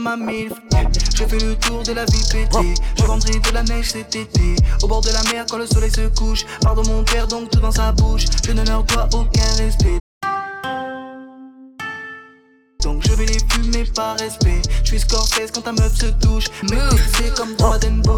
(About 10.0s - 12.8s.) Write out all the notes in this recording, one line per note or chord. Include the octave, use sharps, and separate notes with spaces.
G4
C4
A4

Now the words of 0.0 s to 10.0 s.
ma milf. Yeah. J'ai fait le tour de la vie pétée. Je vendrai de la neige cet été. Au bord de la mer quand le soleil se couche. Pardon mon père, donc tout dans sa bouche. Je ne leur dois aucun respect.